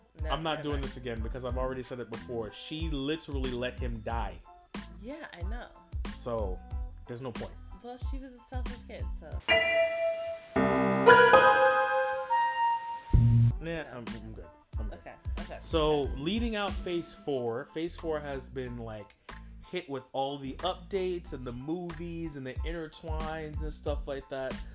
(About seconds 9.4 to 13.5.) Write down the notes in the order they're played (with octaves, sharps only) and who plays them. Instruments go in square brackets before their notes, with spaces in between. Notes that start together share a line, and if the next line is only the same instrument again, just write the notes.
[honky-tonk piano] E5 B6 D7 F7
C2
A#4 B4 B5 F6 F#6 G#6
C5 G#5 D#6
[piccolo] A#5
[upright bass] A#2